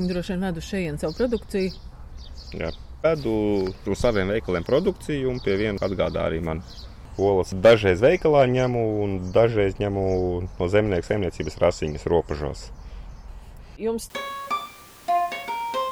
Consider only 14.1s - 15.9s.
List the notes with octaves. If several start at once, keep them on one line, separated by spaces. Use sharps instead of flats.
C#5
D6
F4
C#5
A#4
C5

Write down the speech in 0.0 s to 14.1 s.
viņi droši vien ved uz šejienes savu produkciju. Jā. Vedu uz saviem veikaliem produkciju, un pie viena atgādā arī man. Olas dažreiz veikalā ņemu, un dažreiz ņemu no zemnieku saimniecības rasiņas robežos. Jums